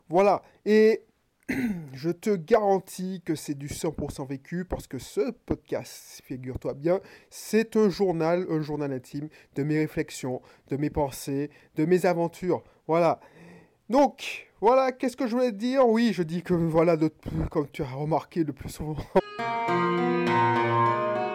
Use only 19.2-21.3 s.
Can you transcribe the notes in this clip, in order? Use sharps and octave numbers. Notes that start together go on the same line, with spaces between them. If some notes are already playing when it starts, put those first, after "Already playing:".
Already playing: G#4
A#3
F3
B3
A#2
A#2
G#3
F#4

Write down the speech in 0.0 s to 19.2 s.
Voilà. Et je te garantis que c'est du 100% vécu parce que ce podcast, figure-toi bien, c'est un journal, un journal intime de mes réflexions, de mes pensées, de mes aventures. Voilà. Donc, voilà, qu'est-ce que je voulais dire? Oui, je dis que, voilà, comme tu as remarqué le plus souvent,